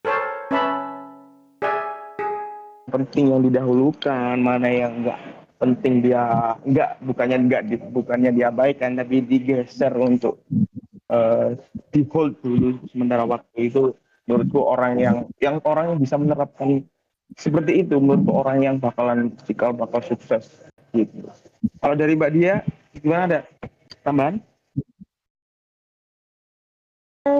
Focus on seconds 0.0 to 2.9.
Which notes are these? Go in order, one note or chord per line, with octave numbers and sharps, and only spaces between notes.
A4 A#4 C5 C#5 A5
C#4 B4 E5 A5 B5
G#4 D5 E5 G#5
G#4